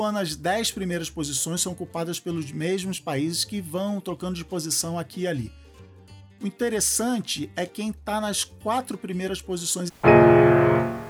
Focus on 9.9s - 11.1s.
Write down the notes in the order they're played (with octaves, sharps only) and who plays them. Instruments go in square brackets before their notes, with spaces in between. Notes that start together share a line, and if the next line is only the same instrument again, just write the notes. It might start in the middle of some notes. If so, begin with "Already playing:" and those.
[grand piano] F#1 D#2 A#2 G#4 D#5 D#7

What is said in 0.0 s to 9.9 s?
ano, as 10 primeiras posições são ocupadas pelos mesmos países que vão trocando de posição aqui e ali. O interessante é quem está nas quatro primeiras posições